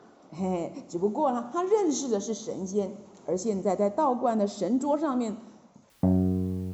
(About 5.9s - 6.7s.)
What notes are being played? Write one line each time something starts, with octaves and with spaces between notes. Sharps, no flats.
F#2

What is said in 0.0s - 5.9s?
嘿，只不过呢，他认识的是神仙，而现在在道观的神桌上面，